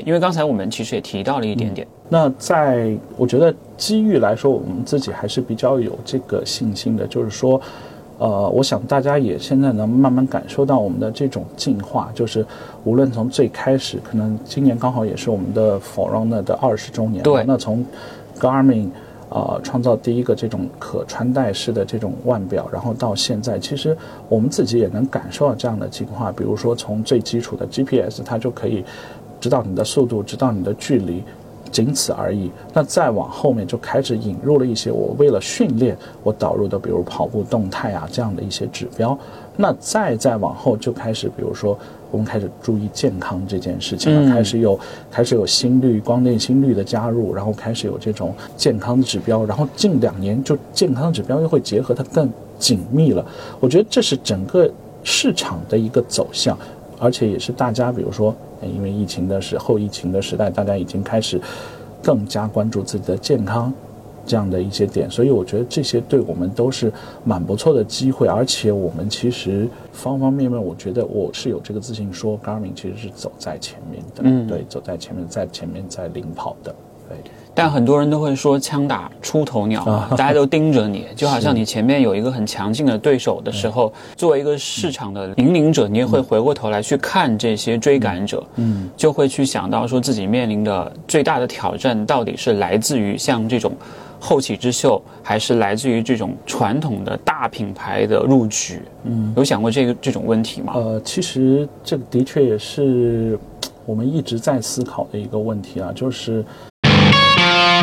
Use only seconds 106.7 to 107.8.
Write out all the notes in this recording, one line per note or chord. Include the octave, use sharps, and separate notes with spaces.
D2 G2
C#5
F3